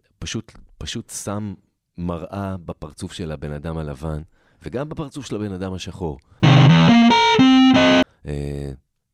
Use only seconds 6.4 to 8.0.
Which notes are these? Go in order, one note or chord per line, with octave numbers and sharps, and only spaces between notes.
C3 D#3
E2
A#3
A4 A#5
C4
C4 D#5